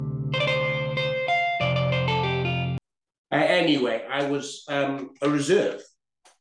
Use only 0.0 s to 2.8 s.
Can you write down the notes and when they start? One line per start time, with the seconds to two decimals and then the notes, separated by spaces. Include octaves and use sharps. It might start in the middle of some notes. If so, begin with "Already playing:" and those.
Already playing: D2 C3
0.34 C5
0.40 D5
0.47 C5
0.97 C5
1.28 F5
1.60 F2 C3 D5
1.76 D5
1.92 C5
2.08 A4
2.23 G4
2.45 F4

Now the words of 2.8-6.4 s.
Uh, anyway, I was um, a reserve,